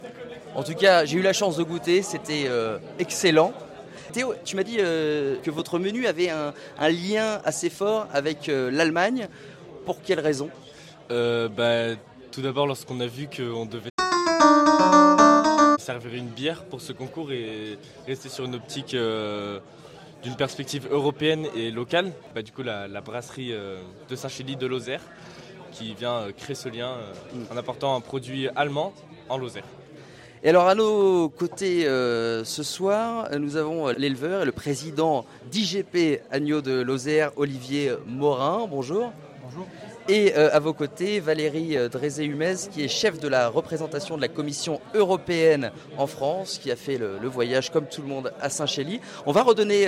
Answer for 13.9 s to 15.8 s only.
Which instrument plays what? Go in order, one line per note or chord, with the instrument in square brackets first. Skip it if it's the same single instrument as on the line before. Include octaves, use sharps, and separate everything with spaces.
[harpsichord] F#4
F4
E4
D4 D#4
D#4
F#3
D4
A3 D4
D#4
D4